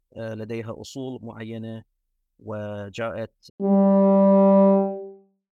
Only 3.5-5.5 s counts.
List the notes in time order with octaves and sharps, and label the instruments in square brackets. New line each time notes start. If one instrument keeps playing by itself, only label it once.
[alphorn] G3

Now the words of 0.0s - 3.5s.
آه، لديها أصول معينة وجاءت